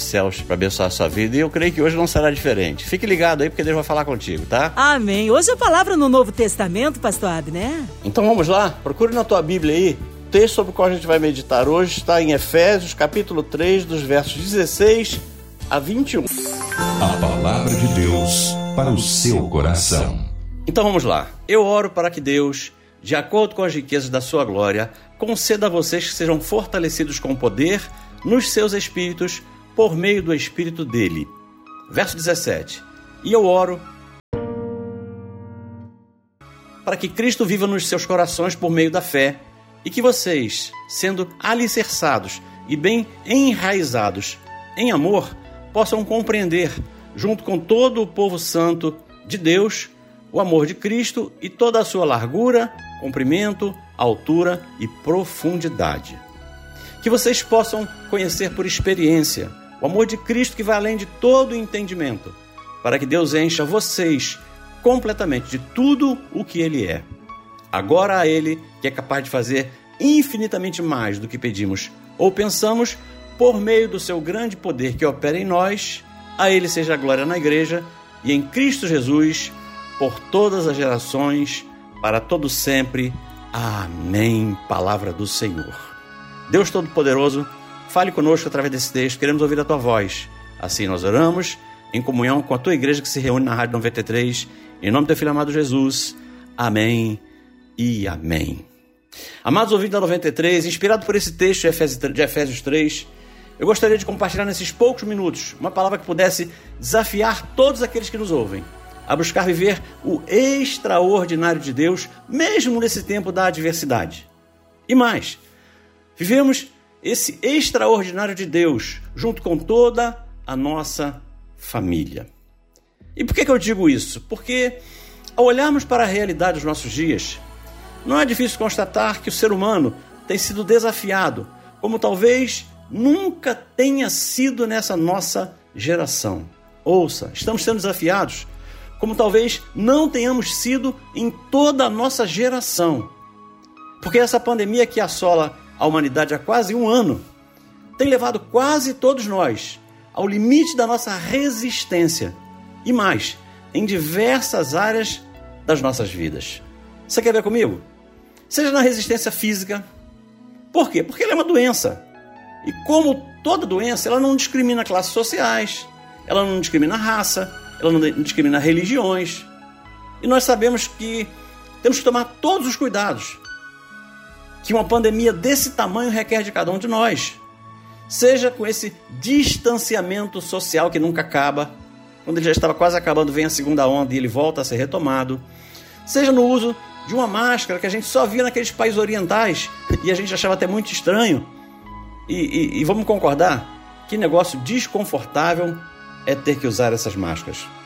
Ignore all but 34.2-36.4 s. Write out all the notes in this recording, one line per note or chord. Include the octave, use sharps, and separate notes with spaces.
G2 A#2 A#3 B3 D4 A#4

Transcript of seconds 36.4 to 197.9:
para que Cristo viva nos seus corações por meio da fé e que vocês, sendo alicerçados e bem enraizados em amor, possam compreender, junto com todo o povo santo de Deus, o amor de Cristo e toda a sua largura, comprimento, altura e profundidade. Que vocês possam conhecer por experiência o amor de Cristo que vai além de todo o entendimento, para que Deus encha vocês completamente de tudo o que Ele é. Agora a Ele, que é capaz de fazer infinitamente mais do que pedimos ou pensamos, por meio do seu grande poder que opera em nós, a Ele seja a glória na Igreja e em Cristo Jesus, por todas as gerações, para todo sempre. Amém. Palavra do Senhor. Deus Todo-Poderoso, fale conosco através desse texto, queremos ouvir a tua voz. Assim nós oramos, em comunhão com a tua igreja que se reúne na Rádio 93, em nome do teu filho amado Jesus. Amém e amém. Amados ouvintes da 93, inspirado por esse texto de Efésios 3, eu gostaria de compartilhar nesses poucos minutos uma palavra que pudesse desafiar todos aqueles que nos ouvem a buscar viver o extraordinário de Deus, mesmo nesse tempo da adversidade. E mais, vivemos esse extraordinário de Deus junto com toda a nossa família. E por que, que eu digo isso? Porque ao olharmos para a realidade dos nossos dias, não é difícil constatar que o ser humano tem sido desafiado, como talvez nunca tenha sido nessa nossa geração. Ouça, estamos sendo desafiados como talvez não tenhamos sido em toda a nossa geração. Porque essa pandemia que assola a humanidade há quase um ano tem levado quase todos nós ao limite da nossa resistência e mais, em diversas áreas das nossas vidas. Você quer ver comigo? Seja na resistência física. Por quê? Porque ela é uma doença. E como toda doença, ela não discrimina classes sociais, ela não discrimina raça, ela não discrimina religiões. E nós sabemos que temos que tomar todos os cuidados que uma pandemia desse tamanho requer de cada um de nós. Seja com esse distanciamento social que nunca acaba, quando ele já estava quase acabando, vem a segunda onda e ele volta a ser retomado. Seja no uso de uma máscara que a gente só via naqueles países orientais e a gente achava até muito estranho. E, e, e vamos concordar? Que negócio desconfortável é ter que usar essas máscaras,